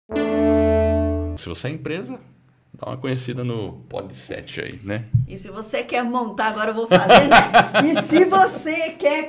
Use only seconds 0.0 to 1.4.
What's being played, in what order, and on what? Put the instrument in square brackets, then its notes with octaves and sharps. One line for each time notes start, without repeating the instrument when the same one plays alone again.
[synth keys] E2 D4 [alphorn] A3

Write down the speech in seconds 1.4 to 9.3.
se você é empresa, dá uma conhecida no Podset aí, né? E se você quer montar, agora eu vou fazer, né? E se você quer